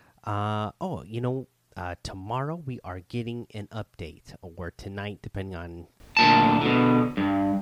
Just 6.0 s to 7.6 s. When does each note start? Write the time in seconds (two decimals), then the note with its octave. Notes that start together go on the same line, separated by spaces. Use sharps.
6.17 D2 A#2 A5
6.61 B2 D3
7.17 G2